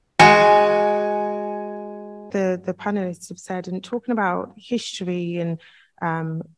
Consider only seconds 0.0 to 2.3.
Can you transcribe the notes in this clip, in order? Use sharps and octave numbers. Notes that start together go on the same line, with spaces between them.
G#3 F#4 G#5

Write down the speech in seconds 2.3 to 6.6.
the, the panelists have said and talking about history and um,